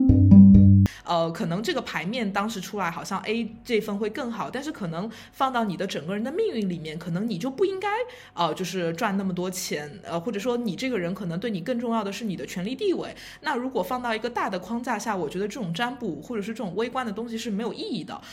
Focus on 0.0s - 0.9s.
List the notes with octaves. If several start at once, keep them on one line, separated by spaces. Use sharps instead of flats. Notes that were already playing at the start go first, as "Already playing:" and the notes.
Already playing: C4
G2
G3
G2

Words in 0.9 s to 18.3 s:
呃，可能这个牌。面当时出来好像 A 这份会更好，但是可能放到你的整个人的命运里面，可能你就不应该 呃，就是赚那么多钱，呃，或者说你这个人可能对你更重要的是你的权力地位。那如果放到一个大的框架下，我觉得这种占卜或者是这种微观的东西是没有意义的。